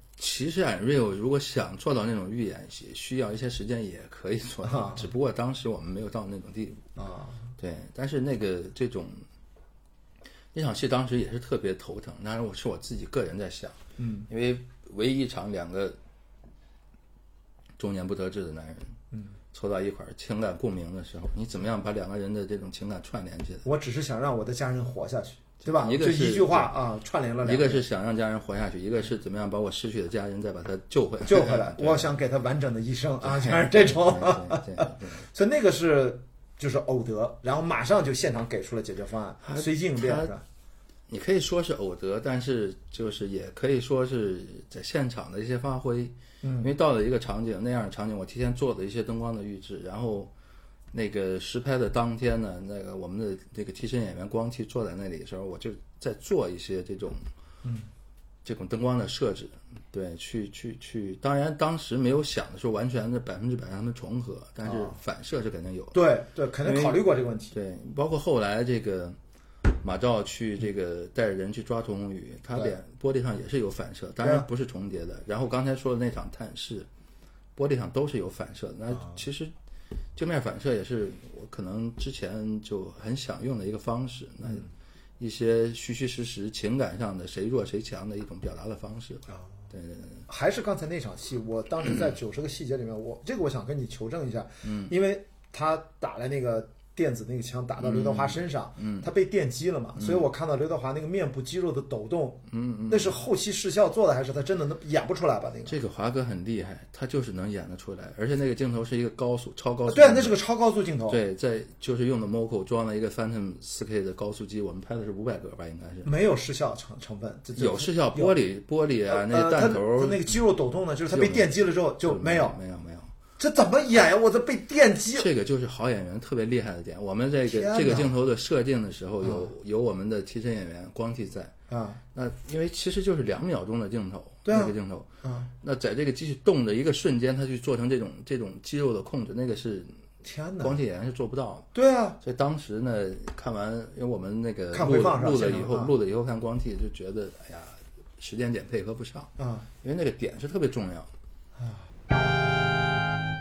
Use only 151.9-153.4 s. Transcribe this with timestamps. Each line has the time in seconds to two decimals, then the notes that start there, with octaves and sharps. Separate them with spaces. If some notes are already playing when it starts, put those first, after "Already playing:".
152.11 G#1 A2 C3 G#3 F5 G5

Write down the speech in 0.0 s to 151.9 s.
其实 Unreal 如果想做到那种预演，也需要一些时间，也可以做到，啊。只不过当时我们没有到那种地步。啊，对，但是那个这种那场戏当时也是特别头疼，当然我是我自己个人在想，嗯，因为唯一一场两个中年不得志的男人，嗯，凑到一块儿情感共鸣的时候，你怎么样把两个人的这种情感串联起来？我只是想让我的家人活下去，对吧？一个就是一句话啊，串联了两一个是想让家人活下去，一个是怎么样把我失去的家人再把他救回来。救回来， 我想给他完整的一生啊，全是这种。所以那个是就是偶得，然后马上就现场给出了解决方案，随机应变他是吧？你可以说是偶得，但是就是也可以说是在现场的一些发挥。嗯因为到了一个场景那样的场景，我提前做了一些灯光的预制，然后那个实拍的当天呢，那个我们的这个替身演员光替坐在那里的时候，我就在做一些这种，嗯，这种灯光的设置，对，去去去。当然当时没有想的说完全的百分之百让他们重合，但是哦反射是肯定有的。对对，肯定考虑过这个问题。对，包括后来这个马照去这个带着人去抓屠洪宇，他脸玻璃上也是有反射，当然不是重叠的。然后刚才说的那场探视，玻璃上都是有反射的。那啊其实镜面反射也是我可能之前就很想用的一个方式。那嗯一些虚虚实实情感上的谁弱谁强的一种表达的方式。啊，对对对，还是刚才那场戏，我当时在九十个细节里面，我这个我想跟你求证一下，嗯，因为他打了那个电子那个枪打到刘德华身上，嗯他被电击了嘛，所以我看到刘德华那个面部肌肉的抖动，嗯嗯，那是后期视效做的，还是他真的能演不出来吧？那个这个华哥很厉害，他就是能演得出来，而且那个镜头是一个高速、超高速。对啊，那是个超高速镜头，对，在就是用的 MOCO 装了一个 Phantom 4K 的高速机，我们拍的是五百格吧，应该是。没有视效成成分，有视效，玻璃玻璃啊，那弹头他那个肌肉抖动呢，就是他被电击了之后就没有，没有没有。这怎么演呀？我这被电击。这个就是好演员特别厉害的点。我们这个这个镜头的设定的时候，有有我们的替身演员光替在。啊那因为其实就是两秒钟的镜头，对啊那个镜头。啊！那在这个机器动的一个瞬间，它去做成这种这种肌肉的控制，那个是天哪！光替演员是做不到的。对啊，所以当时呢，看完，因为我们那个录看回放录了以后，啊录了以后看光替就觉得，哎呀，时间点配合不上，啊因为那个点是特别重要的。